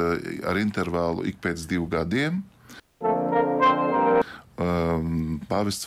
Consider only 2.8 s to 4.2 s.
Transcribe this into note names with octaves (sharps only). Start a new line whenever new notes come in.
F2 D3 F3 A3 A#3 A4
A#3 A#4
C4 C5
G2 F3 A#3 C4 A#4